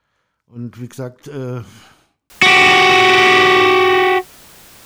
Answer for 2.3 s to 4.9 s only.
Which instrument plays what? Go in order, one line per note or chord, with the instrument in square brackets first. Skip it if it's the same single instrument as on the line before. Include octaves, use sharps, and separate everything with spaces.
[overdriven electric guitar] F#4 G4